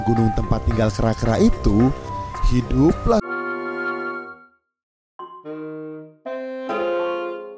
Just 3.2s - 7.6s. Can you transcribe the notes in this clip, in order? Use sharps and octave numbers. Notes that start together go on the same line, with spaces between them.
D#2 B3 F4 C#6 F6
F#4 C6
D#3
C4 E5
G#3 C4 F4 A4 C#5 G5
G#4 A5 C#6